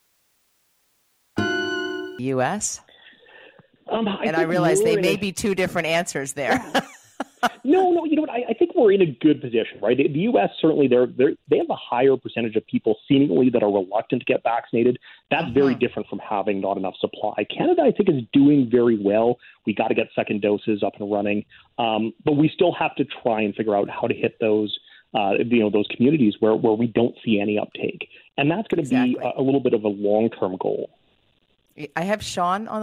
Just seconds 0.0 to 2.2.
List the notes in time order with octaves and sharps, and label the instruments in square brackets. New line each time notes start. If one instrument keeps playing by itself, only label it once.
[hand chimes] D#4 F#4 [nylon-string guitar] F4 [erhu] F#6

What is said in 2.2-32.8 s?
U.S.? Um, I and I realize they may a, be two different answers there. no, no. You know what? I, I, think we're in a good position, right? The, the U.S. certainly they're, they're they have a higher percentage of people seemingly that are reluctant to get vaccinated. That's uh-huh. very different from having not enough supply. Canada, I think, is doing very well. We got to get second doses up and running, um, but we still have to try and figure out how to hit those. Uh, you know those communities where, where we don't see any uptake, and that's going to exactly. be a, a little bit of a long term goal. I have Sean on